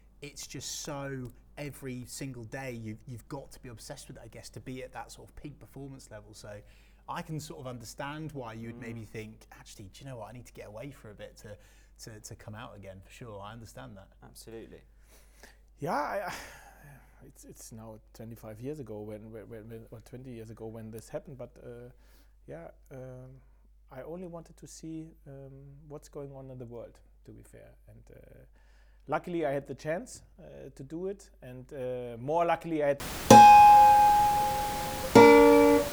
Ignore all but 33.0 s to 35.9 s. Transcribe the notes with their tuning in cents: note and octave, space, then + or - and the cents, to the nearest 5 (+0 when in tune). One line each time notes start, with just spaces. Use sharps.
C5 +0 G#5 +0
D4 -30 A#4 +0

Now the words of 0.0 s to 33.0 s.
it's just so every single day you've, you've got to be obsessed with it, I guess, to be at that sort of peak performance level. So I can sort of understand why you would mm. maybe think, actually, do you know what? I need to get away for a bit to, to, to come out again for sure. I understand that. Absolutely. Yeah, I, it's it's now 25 years ago when, when, when, or 20 years ago when this happened. But uh, yeah, um, I only wanted to see um, what's going on in the world. To be fair, and uh, luckily I had the chance uh, to do it, and uh, more luckily I had